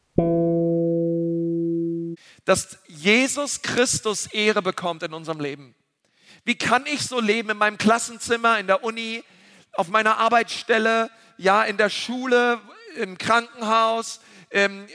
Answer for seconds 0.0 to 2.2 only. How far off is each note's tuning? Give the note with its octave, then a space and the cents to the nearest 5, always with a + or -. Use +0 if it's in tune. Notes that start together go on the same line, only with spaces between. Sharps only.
E3 +30